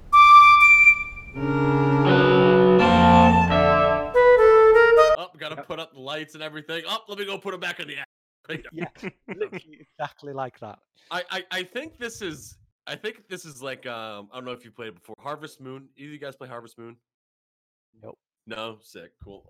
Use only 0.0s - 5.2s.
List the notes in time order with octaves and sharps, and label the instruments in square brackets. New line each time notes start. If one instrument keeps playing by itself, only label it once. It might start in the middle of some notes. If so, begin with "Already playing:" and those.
[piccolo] D6
D7
[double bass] C#3 D4 [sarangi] A#4
[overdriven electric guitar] F#3 B4
[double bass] F2 [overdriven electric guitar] A#3 C5 [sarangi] A5
[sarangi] D3 [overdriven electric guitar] E5
[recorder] B4
A4
A#4
D#5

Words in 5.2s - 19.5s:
Up, gotta Yep. put up the lights and everything. Up, let me go put them back in the. act- Yeah, exactly like that. I, I I think this is I think this is like um I don't know if you played it before Harvest Moon. Either you guys play Harvest Moon? Nope. No, sick, cool.